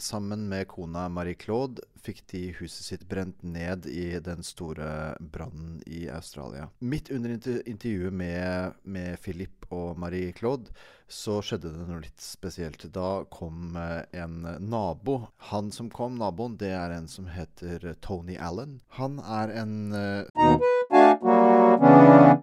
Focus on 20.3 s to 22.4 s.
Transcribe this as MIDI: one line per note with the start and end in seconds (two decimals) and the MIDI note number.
20.38 20.54 39
20.38 20.54 47
20.38 20.54 63
20.38 20.54 82
20.61 20.81 71
20.93 21.12 57
20.93 21.12 62
20.93 21.12 66
20.93 21.12 77
20.93 21.12 80
20.93 21.12 81
21.23 21.74 54
21.23 21.74 55
21.23 21.74 58
21.23 21.74 66
21.80 22.32 49
21.80 22.32 52
21.80 22.32 59
21.80 22.32 61
21.80 22.32 62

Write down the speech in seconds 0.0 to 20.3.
Sammen med kona Marie-Claude fikk de huset sitt brent ned i den store brannen i Australia. Midt under intervjuet med, med Philippe og Marie-Claude så skjedde det noe litt spesielt. Da kom eh, en nabo. Han som kom, naboen, det er en som heter Tony Allen. Han er en uh,